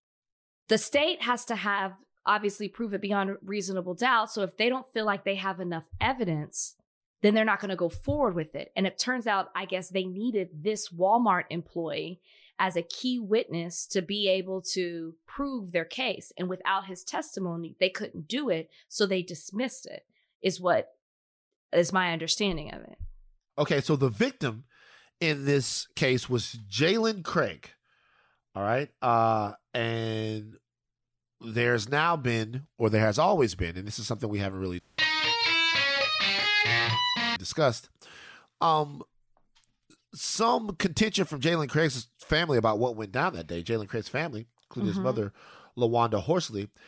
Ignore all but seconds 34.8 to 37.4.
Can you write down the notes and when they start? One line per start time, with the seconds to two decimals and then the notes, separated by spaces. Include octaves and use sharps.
34.99 D#4
35.25 A#4
35.46 E4
35.75 C#4
36.01 D#5
36.21 G3
36.39 G#4
36.66 A#2
36.90 B5
37.17 A#3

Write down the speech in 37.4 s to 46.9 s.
discussed, um, some contention from Jalen Craig's family about what went down that day. Jalen Craig's family, including his Mhm. mother, LaWanda Horsley,